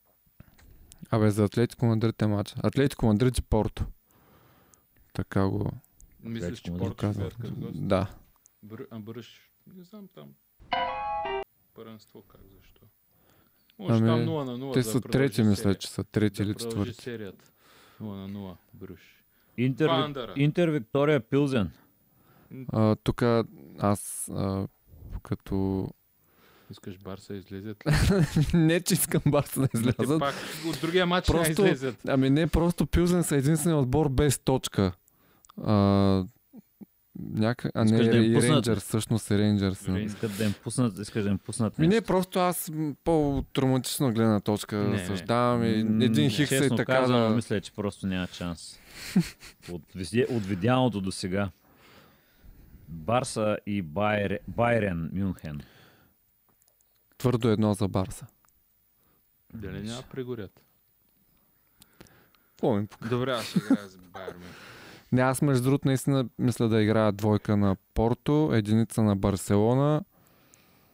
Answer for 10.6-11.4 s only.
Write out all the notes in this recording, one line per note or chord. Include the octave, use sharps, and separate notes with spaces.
C5 F5 F#5 B5
E5 G#5 C#6
G4 E5 A#5